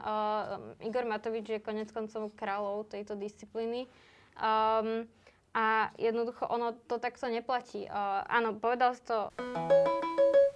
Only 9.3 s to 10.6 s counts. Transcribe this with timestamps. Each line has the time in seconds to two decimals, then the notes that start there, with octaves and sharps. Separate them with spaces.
9.39 B3
9.55 E3
9.70 C#5
9.86 E4
10.02 E4
10.18 C#5
10.34 C#5